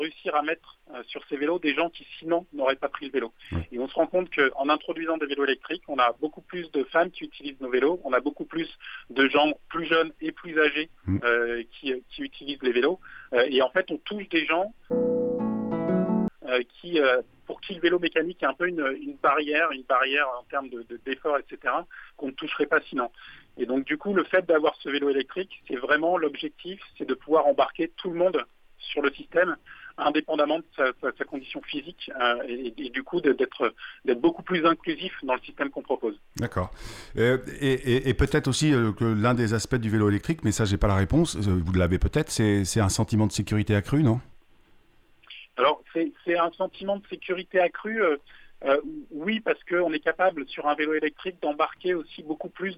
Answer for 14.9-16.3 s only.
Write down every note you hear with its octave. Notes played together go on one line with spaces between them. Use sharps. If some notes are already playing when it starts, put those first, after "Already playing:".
Already playing: B2 F#3 A3 B3 C#4 E4
B2 A3 C#4
E3 E4
F#3 F#4
F#3 A3